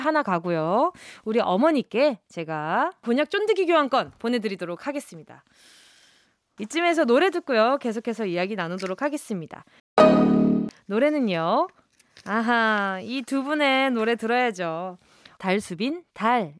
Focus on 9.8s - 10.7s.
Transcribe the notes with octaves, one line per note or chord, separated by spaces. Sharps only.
D1 B3 D#4 D#5